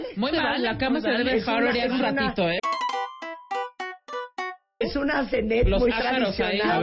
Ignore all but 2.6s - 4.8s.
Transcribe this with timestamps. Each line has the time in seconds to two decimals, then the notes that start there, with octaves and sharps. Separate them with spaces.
2.63 E4 C#6
2.72 C6
2.81 B5
2.89 G4 B4 C6
3.22 E4
3.51 G4 B4
3.80 F#4
4.08 B4 D5
4.38 F#4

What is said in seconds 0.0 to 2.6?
Muy mal, vale, la cama se debe dejar orear un ratito, ¿eh?